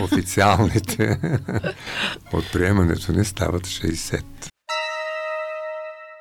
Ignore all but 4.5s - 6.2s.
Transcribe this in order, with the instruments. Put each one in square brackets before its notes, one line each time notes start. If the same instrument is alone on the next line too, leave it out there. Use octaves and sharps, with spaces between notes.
[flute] D#5 [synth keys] A#5 E6 B6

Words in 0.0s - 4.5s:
Официалните. От приемането ни стават 60.